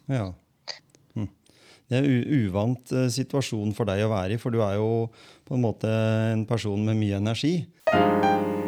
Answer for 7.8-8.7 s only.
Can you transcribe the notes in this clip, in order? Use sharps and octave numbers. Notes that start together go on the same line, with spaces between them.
D#5
G2 F3 G#3 D#4 F5
G5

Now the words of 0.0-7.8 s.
Ja. Hm. Det er en uvant eh, situasjon for deg å være i, for du er jo på en måte en person med mye energi.